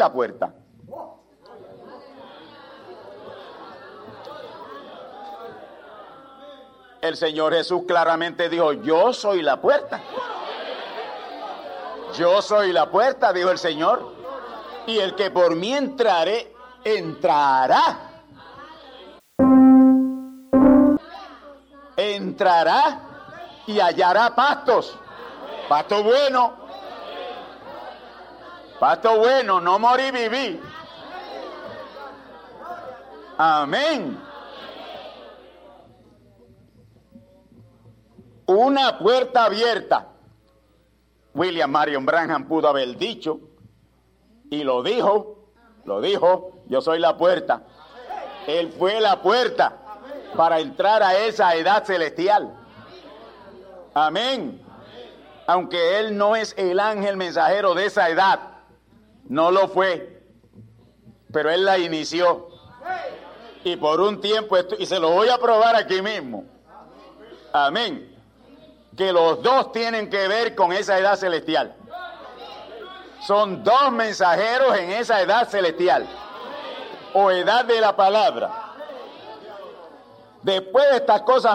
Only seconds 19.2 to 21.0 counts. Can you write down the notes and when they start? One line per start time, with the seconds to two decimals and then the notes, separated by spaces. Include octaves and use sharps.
19.39 C4
20.53 C4
20.61 D4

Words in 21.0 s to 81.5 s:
Entrará y hallará pastos. Pasto bueno. Pasto bueno, no morí, viví. Amén. Una puerta abierta. William Marion Branham pudo haber dicho, y lo dijo, lo dijo, yo soy la puerta. Él fue la puerta para entrar a esa edad celestial. Amén. Aunque Él no es el ángel mensajero de esa edad, no lo fue, pero Él la inició. Y por un tiempo, y se lo voy a probar aquí mismo. Amén que los dos tienen que ver con esa edad celestial. Son dos mensajeros en esa edad celestial o edad de la palabra. Después de estas cosas